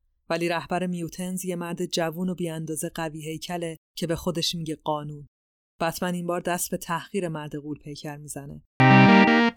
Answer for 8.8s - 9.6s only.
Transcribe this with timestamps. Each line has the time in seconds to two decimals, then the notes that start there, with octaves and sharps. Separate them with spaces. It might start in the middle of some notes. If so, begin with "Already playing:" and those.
Already playing: C3 D#4 G4
8.90 G3
9.08 A#3
9.27 A#3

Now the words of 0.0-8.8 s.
ولی رهبر میوتنز یه مرد جوون و بیاندازه قوی هیکله که به خودش میگه قانون. بتمن این بار دست به تحقیر مرد غول پیکر می‌زنه.